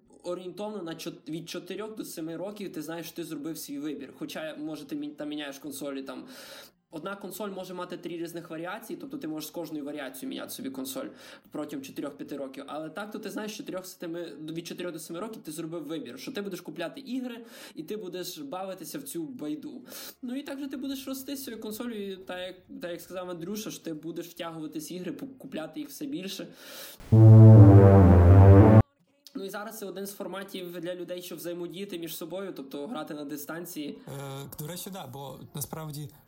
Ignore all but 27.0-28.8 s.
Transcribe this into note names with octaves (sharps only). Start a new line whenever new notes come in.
A2
G2
F2
G2
A2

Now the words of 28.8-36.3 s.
Ну і зараз це один з форматів для людей, щоб взаємодіяти між собою, тобто грати на дистанції. Е, до речі, да, бо насправді